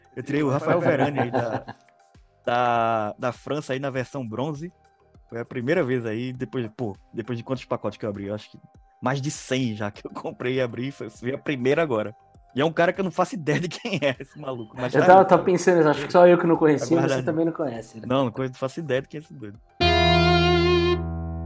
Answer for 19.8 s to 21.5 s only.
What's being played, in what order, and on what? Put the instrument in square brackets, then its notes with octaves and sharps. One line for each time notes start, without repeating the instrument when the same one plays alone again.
[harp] E2 E3 [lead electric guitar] F4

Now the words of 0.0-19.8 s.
Eu tirei o Rafael Verani aí da, da, da França aí na versão bronze. Foi a primeira vez aí, depois, pô, depois de quantos pacotes que eu abri? Eu acho que mais de 100 já que eu comprei e abri, foi, foi a primeira agora. E é um cara que eu não faço ideia de quem é esse maluco. Mas eu tá tava, tava pensando, acho que só eu que não conhecia, mas você também não conhece. Né? Não, não faço ideia de quem é esse doido.